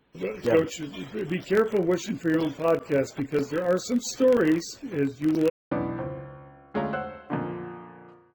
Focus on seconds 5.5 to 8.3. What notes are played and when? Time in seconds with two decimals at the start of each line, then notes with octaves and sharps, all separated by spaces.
5.71 B1 E3 B3 C#4 D4 D6
5.98 C#2 C4
6.74 D2 G#3 A3 C#4 F4 A#5
6.93 C5 C#5 F#5 E6 F#6
7.30 F2 A#2 D3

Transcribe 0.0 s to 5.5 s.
Coach, be careful wishing for your own podcast because there are some stories, as you will